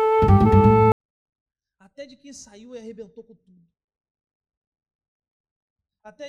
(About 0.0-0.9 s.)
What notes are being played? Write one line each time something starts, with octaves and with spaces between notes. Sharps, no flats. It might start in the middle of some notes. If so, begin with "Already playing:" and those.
Already playing: A4
A2
G2 G4
A2
A4
G2
A2